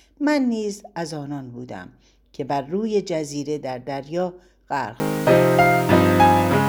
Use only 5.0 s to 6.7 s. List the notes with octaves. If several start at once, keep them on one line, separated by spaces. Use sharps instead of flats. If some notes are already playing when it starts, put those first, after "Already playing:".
Already playing: D#3 G#3 C4
C3 F3 C4 D#4 D#5
F5
G2 F3 C4 D#4
G#5
C#3 G#3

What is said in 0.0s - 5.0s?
من نیز از آنان بودم که بر روی جزیره در دریا غرق